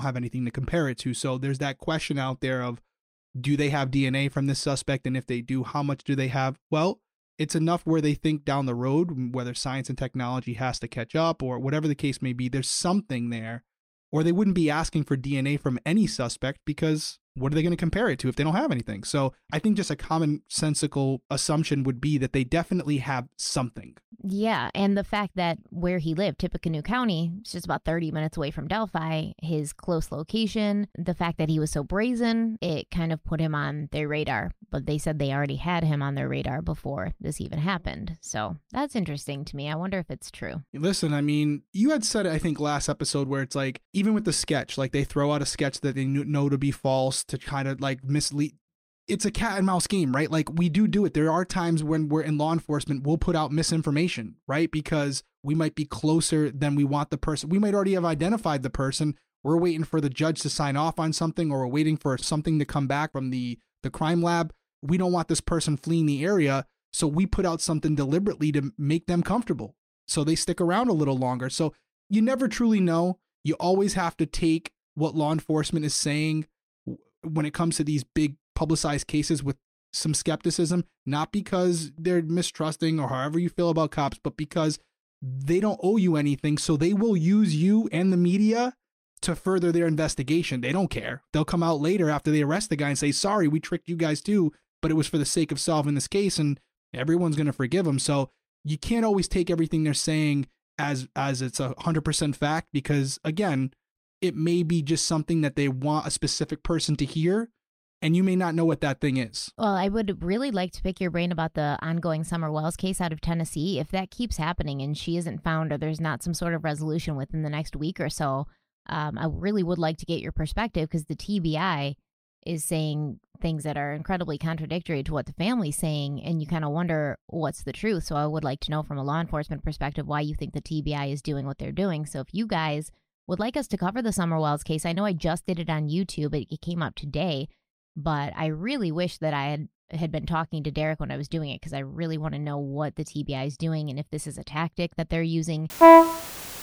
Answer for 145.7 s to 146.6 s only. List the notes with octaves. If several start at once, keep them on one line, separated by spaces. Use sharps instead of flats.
E4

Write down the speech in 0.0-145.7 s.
have anything to compare it to? So there's that question out there of do they have DNA from this suspect? And if they do, how much do they have? Well, it's enough where they think down the road, whether science and technology has to catch up or whatever the case may be, there's something there. Or they wouldn't be asking for DNA from any suspect because what are they going to compare it to if they don't have anything? So I think just a commonsensical assumption would be that they definitely have something. Yeah, and the fact that where he lived, Tippecanoe County, it's just about 30 minutes away from Delphi, his close location, the fact that he was so brazen, it kind of put him on their radar. but they said they already had him on their radar before this even happened. So that's interesting to me. I wonder if it's true. Listen, I mean, you had said it, I think, last episode where it's like, even with the sketch, like they throw out a sketch that they know to be false to kind of like mislead. It's a cat and mouse game, right? Like we do do it. There are times when we're in law enforcement, we'll put out misinformation, right? Because we might be closer than we want the person. We might already have identified the person. We're waiting for the judge to sign off on something or we're waiting for something to come back from the the crime lab. We don't want this person fleeing the area. So we put out something deliberately to make them comfortable. So they stick around a little longer. So you never truly know. You always have to take what law enforcement is saying when it comes to these big publicized cases with some skepticism, not because they're mistrusting or however you feel about cops, but because they don't owe you anything. So they will use you and the media to further their investigation. They don't care. They'll come out later after they arrest the guy and say, sorry, we tricked you guys too, but it was for the sake of solving this case and everyone's going to forgive them. So you can't always take everything they're saying as as it's a 100% fact because again, it may be just something that they want a specific person to hear and you may not know what that thing is. Well, I would really like to pick your brain about the ongoing Summer Wells case out of Tennessee. If that keeps happening and she isn't found or there's not some sort of resolution within the next week or so, um, I really would like to get your perspective because the TBI is saying things that are incredibly contradictory to what the family's saying, and you kind of wonder what's the truth. So I would like to know from a law enforcement perspective why you think the TBI is doing what they're doing. So if you guys would like us to cover the Summer Wells case, I know I just did it on YouTube. It, it came out today, but I really wish that I had had been talking to Derek when I was doing it because I really want to know what the TBI is doing and if this is a tactic that they're using